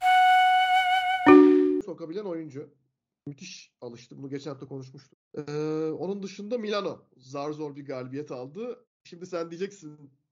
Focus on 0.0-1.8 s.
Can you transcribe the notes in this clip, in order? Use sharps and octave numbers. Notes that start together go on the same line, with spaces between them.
F#5
D4 F#4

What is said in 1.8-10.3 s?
sokabilen oyuncu. Müthiş alıştı. Bunu geçen hafta konuşmuştuk. Ee, onun dışında Milano zar zor bir galibiyet aldı. Şimdi sen diyeceksin